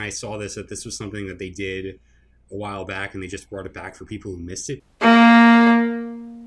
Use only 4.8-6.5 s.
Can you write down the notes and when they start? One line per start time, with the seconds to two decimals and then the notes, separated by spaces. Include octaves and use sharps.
5.01 A#3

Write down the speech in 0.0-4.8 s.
I saw this that this was something that they did a while back and they just brought it back for people who missed it